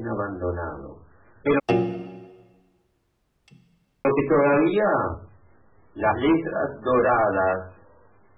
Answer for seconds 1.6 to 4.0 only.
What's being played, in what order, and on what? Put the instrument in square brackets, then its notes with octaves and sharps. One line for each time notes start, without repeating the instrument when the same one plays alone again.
[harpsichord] F#2 A#2